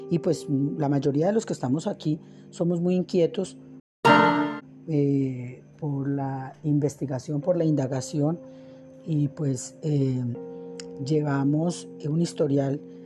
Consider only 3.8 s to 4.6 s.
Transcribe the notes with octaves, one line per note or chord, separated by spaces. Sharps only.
D3 F3 A3 D4 A#4 A#5